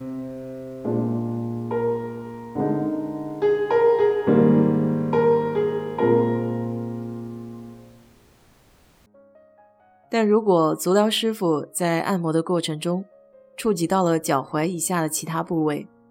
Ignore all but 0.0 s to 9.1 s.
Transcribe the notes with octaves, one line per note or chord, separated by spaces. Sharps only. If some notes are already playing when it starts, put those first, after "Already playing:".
Already playing: C3
A#2 G#3 D4
A#4
D3 G#3 D#4
G#4
A#4
G#4
G#2 D#3 G3 A#3
A#4
G#4
A#2 G#3 C4 F4 A#4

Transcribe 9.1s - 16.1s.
但如果足疗师傅在按摩的过程中触及到了脚踝以下的其他部位，